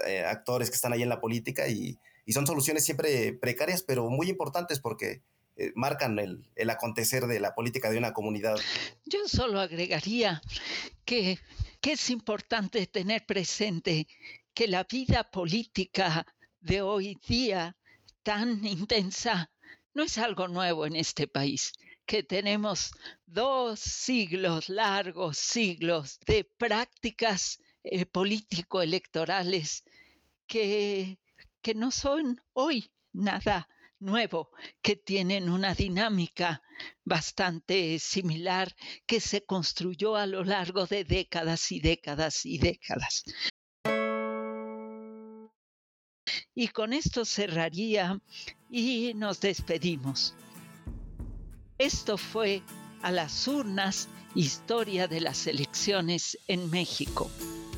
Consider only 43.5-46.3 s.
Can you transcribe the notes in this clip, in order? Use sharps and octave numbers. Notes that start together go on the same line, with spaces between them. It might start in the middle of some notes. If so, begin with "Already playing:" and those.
A3 C#5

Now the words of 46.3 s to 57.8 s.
Y con esto cerraría y nos despedimos. Esto fue a las urnas, historia de las elecciones en México.